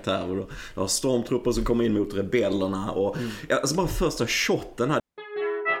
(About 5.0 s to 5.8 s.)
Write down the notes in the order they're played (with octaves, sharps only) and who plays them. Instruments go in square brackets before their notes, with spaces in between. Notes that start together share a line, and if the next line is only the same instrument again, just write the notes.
[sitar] G#4
E4 F#4
[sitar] B2 F4 G#4 [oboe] E5